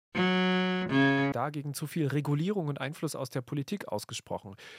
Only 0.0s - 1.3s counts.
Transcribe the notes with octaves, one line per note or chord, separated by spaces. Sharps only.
F#3
C#3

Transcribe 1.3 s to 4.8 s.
dagegen zu viel Regulierung und Einfluss aus der Politik ausgesprochen.